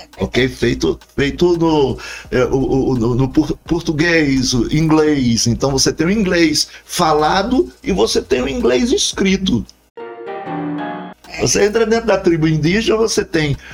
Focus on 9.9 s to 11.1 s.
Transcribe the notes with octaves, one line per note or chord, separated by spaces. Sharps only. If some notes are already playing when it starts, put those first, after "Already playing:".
F4 A#4
G3 G4 D#5 G5
E3 B3 D4 F#4 C5
F#3 A#3 D#5 F5 G#5